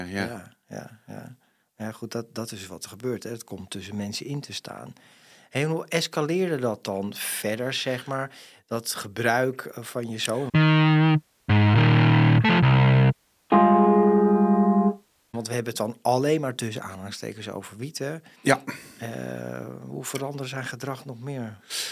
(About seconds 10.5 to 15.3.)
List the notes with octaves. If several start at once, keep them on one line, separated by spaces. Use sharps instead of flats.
D#3
G#2
A#2 D#3
F3 A3
C2
G3 G#3 F4 G#4